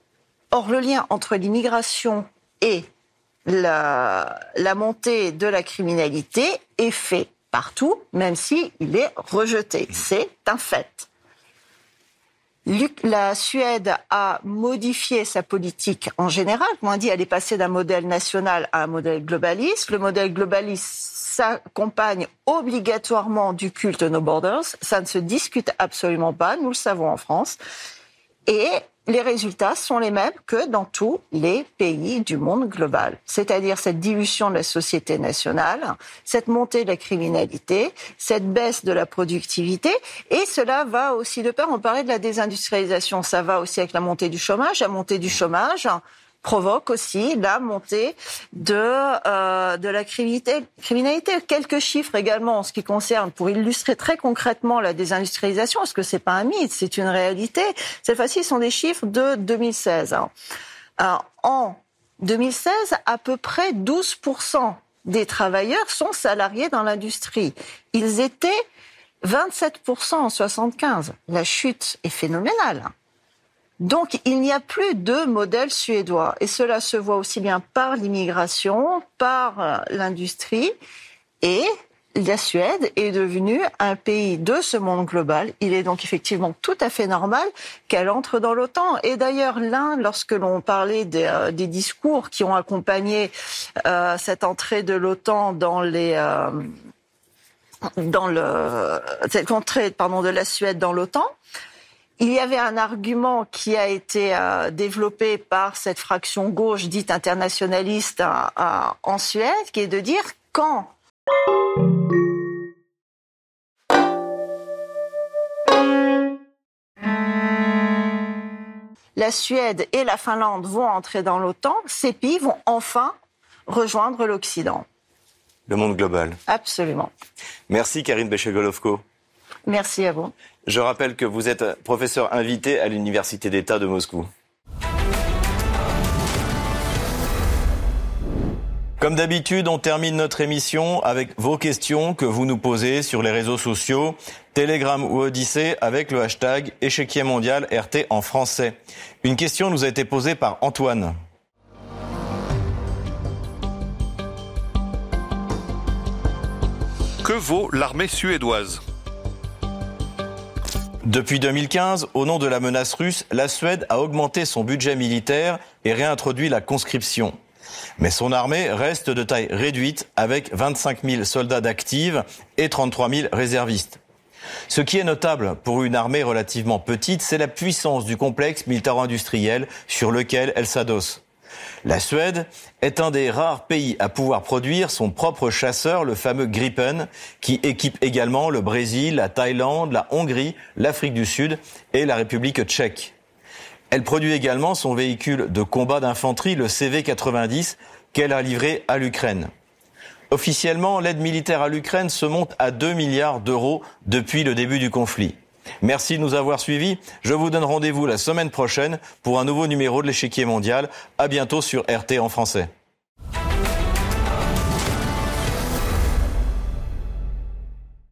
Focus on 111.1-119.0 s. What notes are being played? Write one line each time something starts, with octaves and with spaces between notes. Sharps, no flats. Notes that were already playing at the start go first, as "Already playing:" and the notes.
C#5 B5 C6 D6 C7
G4 G#5 C6
D3 F3
F4 A#6
F3 D4 G4 D5
C#4 G#4 C5 C#5
G#3 A3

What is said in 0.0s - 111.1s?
Or, le lien entre l'immigration et la, montée de la criminalité est fait partout, même s'il est rejeté. C'est un fait. La Suède a modifié sa politique en général. Comme on dit, elle est passée d'un modèle national à un modèle globaliste. Le modèle globaliste s'accompagne obligatoirement du culte no borders. Ça ne se discute absolument pas. Nous le savons en France. Et les résultats sont les mêmes que dans tous les pays du monde global. C'est-à-dire cette dilution de la société nationale, cette montée de la criminalité, cette baisse de la productivité, et cela va aussi de pair, on parlait de la désindustrialisation, ça va aussi avec la montée du chômage, la montée du chômage, provoque aussi la montée de euh, de la criminalité. Quelques chiffres également en ce qui concerne pour illustrer très concrètement la désindustrialisation, parce que c'est pas un mythe, c'est une réalité. Cette fois-ci, ce sont des chiffres de 2016. Hein. en 2016, à peu près 12% des travailleurs sont salariés dans l'industrie. Ils étaient 27% en 75. La chute est phénoménale. Donc il n'y a plus de modèle suédois et cela se voit aussi bien par l'immigration, par euh, l'industrie et la Suède est devenue un pays de ce monde global. Il est donc effectivement tout à fait normal qu'elle entre dans l'OTAN. Et d'ailleurs, l'un, lorsque l'on parlait des, euh, discours qui ont accompagné euh, cette entrée de l'OTAN dans les dans le cette entrée pardon de la Suède dans l'OTAN, il y avait un argument qui a été euh, développé par cette fraction gauche dite internationaliste euh, en Suède, qui est de dire quand